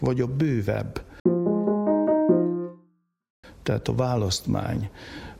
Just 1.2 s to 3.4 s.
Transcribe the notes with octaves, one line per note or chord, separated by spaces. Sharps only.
F3
G#3
G#3
D#4
D#4
F3